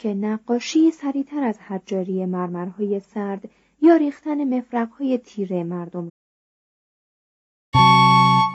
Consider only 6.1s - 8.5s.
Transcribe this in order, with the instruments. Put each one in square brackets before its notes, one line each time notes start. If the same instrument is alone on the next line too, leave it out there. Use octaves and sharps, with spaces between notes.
[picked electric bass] C3 F#3 [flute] A5 [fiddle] C#6